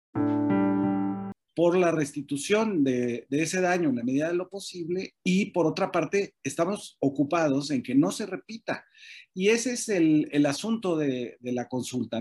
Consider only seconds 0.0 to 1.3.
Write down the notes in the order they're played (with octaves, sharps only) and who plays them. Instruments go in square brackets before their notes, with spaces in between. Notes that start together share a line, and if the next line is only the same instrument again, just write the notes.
[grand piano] A2 [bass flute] D4
[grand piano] G3
G3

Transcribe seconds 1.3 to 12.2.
por la restitución de, ese daño en la medida de lo posible y por otra parte estamos ocupados en que no se repita. Y ese es el, asunto de, la consulta,